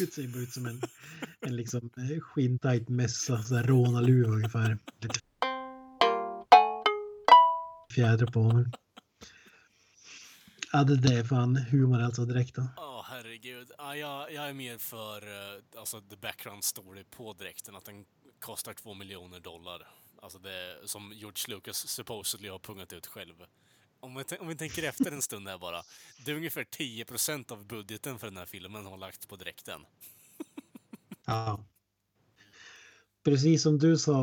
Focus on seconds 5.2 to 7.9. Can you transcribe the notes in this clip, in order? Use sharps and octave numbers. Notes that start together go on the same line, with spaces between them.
C4
G3 A#3 F4
A3 F#5 G#5
G#4
E5 B5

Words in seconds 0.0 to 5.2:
ut. Ser bara ut som en, en liksom eh, skinntajt mössa. Så här rånarluva ungefär. Lite